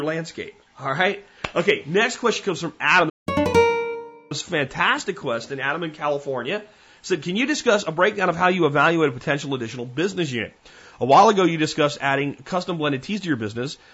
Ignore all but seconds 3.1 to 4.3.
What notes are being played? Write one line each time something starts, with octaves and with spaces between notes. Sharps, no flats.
C#5
D4
B4
A#4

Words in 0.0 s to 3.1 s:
landscape. All right. Okay. Next question comes from Adam.